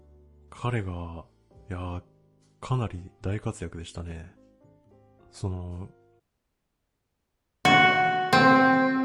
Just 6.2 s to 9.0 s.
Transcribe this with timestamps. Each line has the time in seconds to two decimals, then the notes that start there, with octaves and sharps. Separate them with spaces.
7.65 F#4
8.33 C4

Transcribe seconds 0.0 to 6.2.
彼が、いやかなり大活躍でしたね。その、